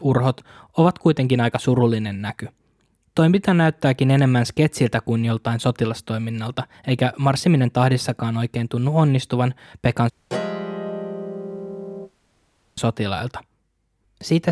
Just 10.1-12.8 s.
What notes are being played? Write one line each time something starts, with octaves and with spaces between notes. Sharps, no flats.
F3 G3 G#3 G#4 D#5 E5